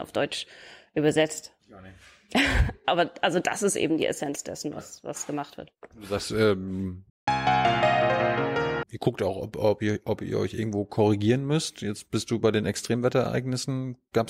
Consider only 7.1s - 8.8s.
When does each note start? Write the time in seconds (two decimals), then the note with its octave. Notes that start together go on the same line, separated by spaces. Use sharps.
7.27 C2 G#5
7.47 C2 F#5
7.65 A#2 F5
7.83 C2 D#5
8.01 A#2
8.10 C5
8.20 A#2
8.37 C#3 A#4
8.56 D#2 A#4